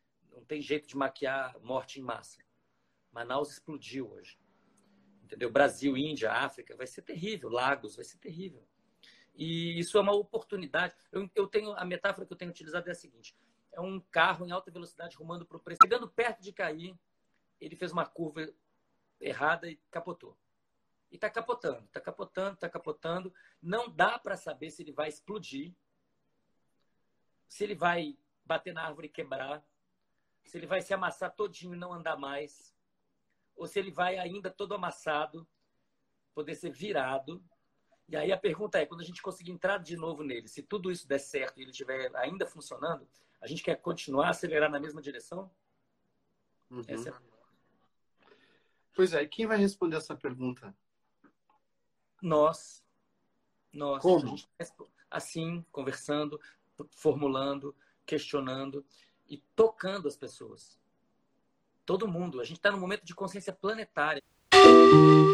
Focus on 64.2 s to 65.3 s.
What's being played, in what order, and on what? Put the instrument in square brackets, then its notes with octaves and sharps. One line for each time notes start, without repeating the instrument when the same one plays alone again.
[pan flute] G4 [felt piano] F#5
[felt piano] B3 E4
D#3